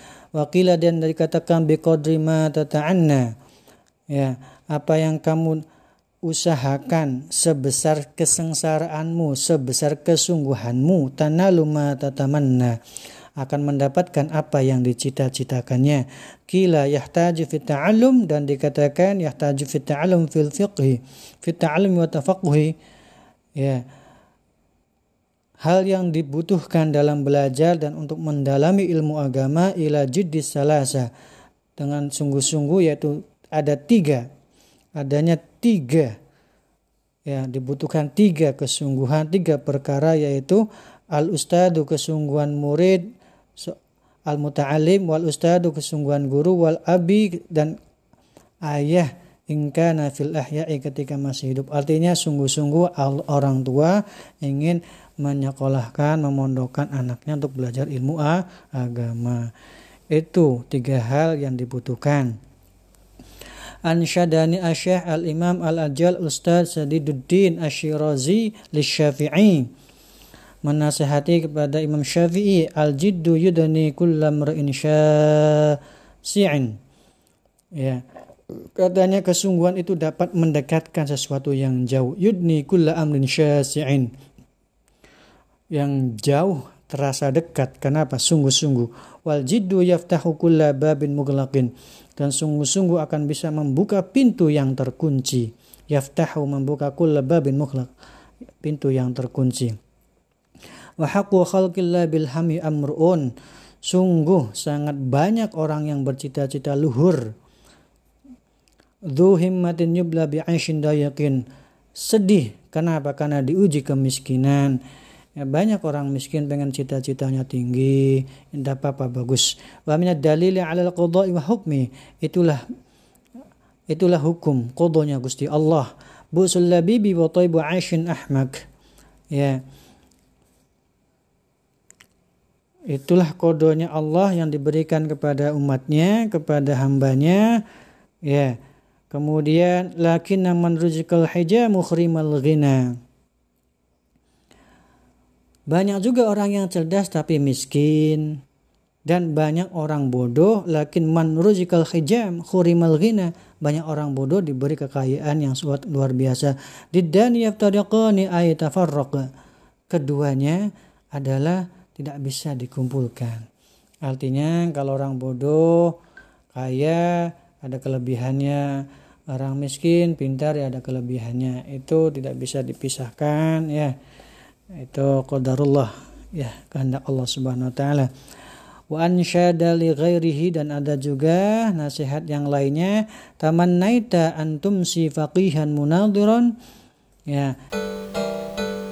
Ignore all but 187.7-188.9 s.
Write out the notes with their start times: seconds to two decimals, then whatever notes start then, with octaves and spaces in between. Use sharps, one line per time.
187.73 G2 A4 B4
188.15 E3 G3 A#4 C5
188.58 G2 A4 B4